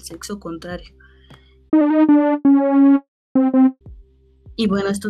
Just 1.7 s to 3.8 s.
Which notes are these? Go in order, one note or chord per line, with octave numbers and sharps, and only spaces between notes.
D#4
D4
D#4
D4
C#4
C4
C4